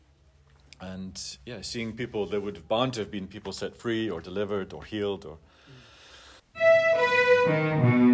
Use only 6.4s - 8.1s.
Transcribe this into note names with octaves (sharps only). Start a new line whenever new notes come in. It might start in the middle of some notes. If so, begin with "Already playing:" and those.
E5
B4
D#3
B2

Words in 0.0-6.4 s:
and yeah, seeing people that would have bound to have been people set free or delivered or healed or.